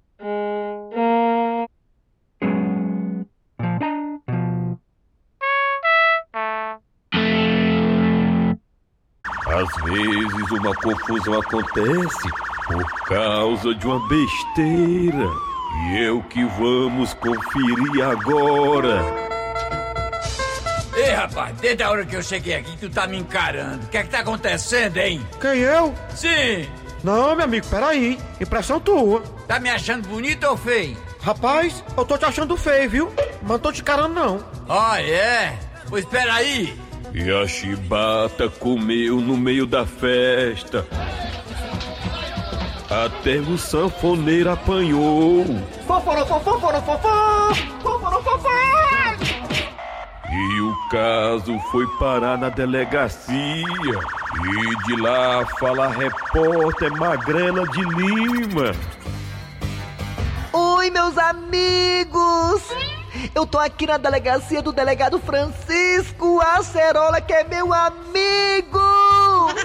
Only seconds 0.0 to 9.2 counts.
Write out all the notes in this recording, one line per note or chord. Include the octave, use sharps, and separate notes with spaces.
G#3
A#3
F#3 G#3 B3 C#4 G#4
A#2 F3
D4 D#5 A#5
B2 F3
C#5
E5
A3
F2 A3